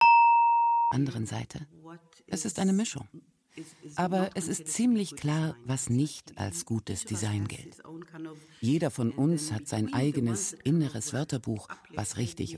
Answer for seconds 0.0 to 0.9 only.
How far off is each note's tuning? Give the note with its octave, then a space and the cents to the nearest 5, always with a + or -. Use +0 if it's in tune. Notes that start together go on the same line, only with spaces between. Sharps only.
A#5 +5